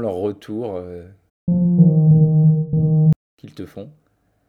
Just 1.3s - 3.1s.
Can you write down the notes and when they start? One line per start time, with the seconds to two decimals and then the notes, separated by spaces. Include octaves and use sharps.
1.48 F3
1.78 D#3
2.11 D#3
2.73 D#3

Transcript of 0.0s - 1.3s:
leurs retours euh,